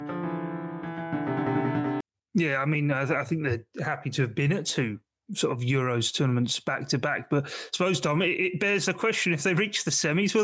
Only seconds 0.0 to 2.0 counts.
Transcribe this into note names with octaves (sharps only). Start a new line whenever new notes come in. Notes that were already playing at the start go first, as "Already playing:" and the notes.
Already playing: D3
F3
E3
E3
E3
D3
C3
D3
C3
D3
C3
D3
C3